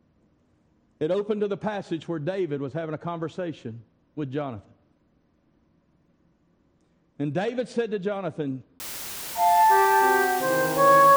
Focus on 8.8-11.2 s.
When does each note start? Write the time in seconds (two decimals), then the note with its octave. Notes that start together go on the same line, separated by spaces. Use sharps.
9.36 F5 A5
9.69 G4
10.01 C4 F#4
10.40 C3 D#3 E3 C5
10.76 C#5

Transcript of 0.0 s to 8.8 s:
It opened to the passage where David was having a conversation with Jonathan. And David said to Jonathan,